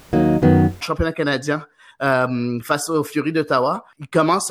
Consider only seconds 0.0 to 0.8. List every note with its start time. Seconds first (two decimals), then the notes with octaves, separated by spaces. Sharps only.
0.13 D#2 D#3 F#3 A#3 D#4
0.42 F#2 D#3 F#3 B3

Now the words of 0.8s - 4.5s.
championnat canadien euh, face aux Fury d'Ottawa. Il commence